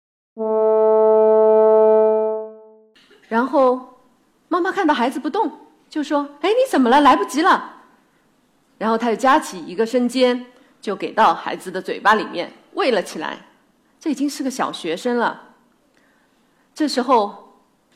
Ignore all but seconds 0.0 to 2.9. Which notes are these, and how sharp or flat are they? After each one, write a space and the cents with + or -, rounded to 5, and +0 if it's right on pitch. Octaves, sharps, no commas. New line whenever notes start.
A3 -15